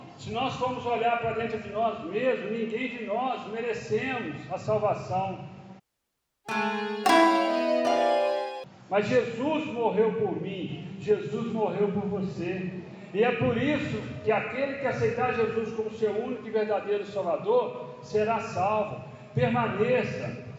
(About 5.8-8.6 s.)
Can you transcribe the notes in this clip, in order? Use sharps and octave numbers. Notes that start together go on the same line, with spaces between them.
G#3 A3 G#4
E4 F#4 C#5 F5 G5
B3 D#5
G4 C5 D5 F5 G#5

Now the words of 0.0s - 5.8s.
se nós formos olhar para dentro de nós mesmos, ninguém de nós merecemos a salvação.